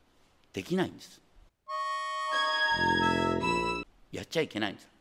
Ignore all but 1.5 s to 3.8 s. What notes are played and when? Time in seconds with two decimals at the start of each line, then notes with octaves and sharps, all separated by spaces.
1.69 D#5 C#6
2.32 A#5 G#6
2.73 F1
3.02 E5
3.42 A#1 B5 E6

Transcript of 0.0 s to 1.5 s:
できないんです。